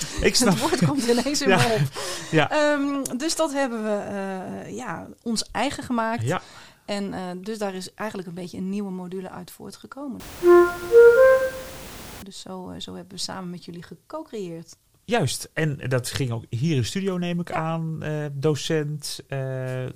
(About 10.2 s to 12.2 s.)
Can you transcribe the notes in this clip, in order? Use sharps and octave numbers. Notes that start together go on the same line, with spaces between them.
F4
A#4
C5